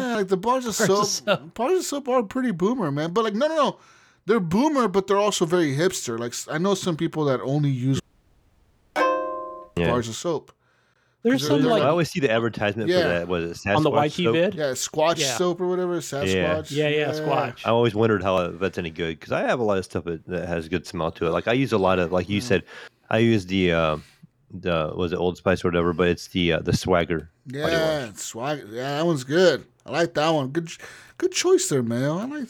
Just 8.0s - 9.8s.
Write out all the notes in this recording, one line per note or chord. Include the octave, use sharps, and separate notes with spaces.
F#3 D#4 F4 C5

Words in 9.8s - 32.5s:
Yeah. bars of soap. There's some they're like I always see the advertisement Yeah. for that. Was it on the Sasquatch YT soap? vid. Yeah, Squatch Yeah. soap or whatever. Sasquatch. Yeah, yeah, Squatch. I always wondered how if that's any good because I have a lot of stuff that, that has good smell to it. Like I use a lot of, like you said, I use the uh, the was it Old Spice or whatever, but it's the uh, the Swagger. Yeah, wash. swag. Yeah, that one's good. I like that one. Good, good choice there, Mayo. I like